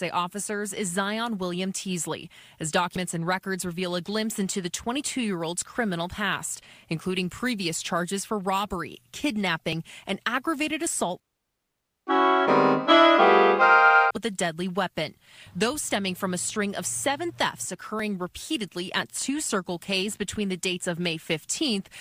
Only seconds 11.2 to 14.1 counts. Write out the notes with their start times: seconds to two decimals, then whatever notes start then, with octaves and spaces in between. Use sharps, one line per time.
12.08 C#4 E4 F#4
12.47 D#3 G3 G#3 B3 C4
12.88 D4 E4 D#5
13.17 G3 A3 B3 F4 G4 G#4
13.59 A#4 C5 D#5 F5 G5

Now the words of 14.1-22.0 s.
with a deadly weapon. Those stemming from a string of seven thefts occurring repeatedly at two Circle Ks between the dates of May 15th